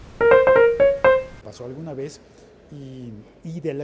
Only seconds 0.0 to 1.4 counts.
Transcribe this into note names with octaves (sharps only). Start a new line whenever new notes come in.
A#4
C5
C5
A#4
C#5
C5